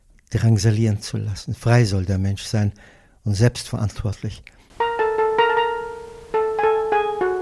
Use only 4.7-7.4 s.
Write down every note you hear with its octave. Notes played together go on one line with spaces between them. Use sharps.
A#4 A#5
A4 A5
A4 A5
A#4 A#5
A5
A#4 A#5
A4 A5
G#5
A4 A5
G#4 G#5
F#4 F#5